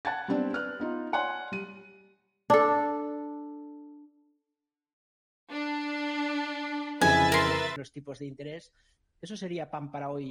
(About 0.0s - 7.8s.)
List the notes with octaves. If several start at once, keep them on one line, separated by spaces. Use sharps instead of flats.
F#5 A5 G#6 A6
G3 B3 C4 D4
B4 F6 F#6
B3 D#4 F4
C#5 D5 F#5 G#5 C6 F#6
G3 D#7
D4 A4
D4
F2 C#3 E3 B4 E5 G#5 A6
A#4 C6